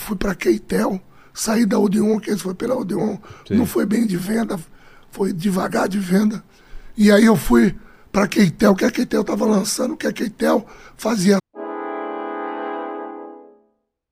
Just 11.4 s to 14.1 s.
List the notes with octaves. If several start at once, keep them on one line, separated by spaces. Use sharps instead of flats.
A3 B3 C4 D4 E4 G#4